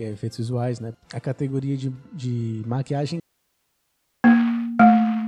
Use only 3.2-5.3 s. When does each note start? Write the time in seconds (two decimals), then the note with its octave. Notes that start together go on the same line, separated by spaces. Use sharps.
4.24 A#3
4.79 A3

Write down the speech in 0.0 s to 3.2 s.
é efeitos visuais, né? A categoria de, de maquiagem